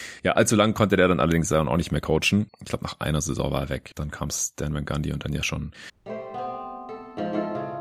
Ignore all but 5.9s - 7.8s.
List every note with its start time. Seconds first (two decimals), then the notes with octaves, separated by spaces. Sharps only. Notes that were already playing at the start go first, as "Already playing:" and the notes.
6.06 G3 A3 C5
6.34 B3 C4
6.89 A4
7.17 G#2 F3
7.33 G#2 E3 F4 A4
7.55 C#3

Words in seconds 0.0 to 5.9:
Ja, allzu lang konnte der dann allerdings dann auch nicht mehr coachen. Ich glaube, nach einer Saison war er weg. Dann kam Dan Van Gundy und dann ja schon